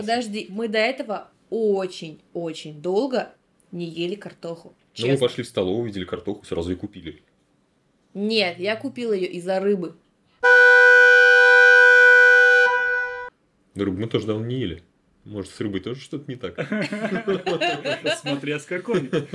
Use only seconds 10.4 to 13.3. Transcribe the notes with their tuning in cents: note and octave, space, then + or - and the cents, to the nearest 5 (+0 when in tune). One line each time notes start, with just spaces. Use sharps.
B4 +0 G5 +0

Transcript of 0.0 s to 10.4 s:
Подожди, мы до этого очень-очень долго не ели картоху. Ну, мы Честно. пошли в столовую, увидели картоху, сразу и купили. Нет, я купила ее из-за рыбы.